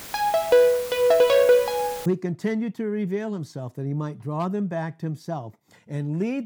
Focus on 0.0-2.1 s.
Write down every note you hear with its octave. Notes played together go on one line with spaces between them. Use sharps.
G#5
E5
B4
B4
E5
B4
C#5
B4
G#5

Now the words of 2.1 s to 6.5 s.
he continued to reveal himself that he might draw them back to himself and lead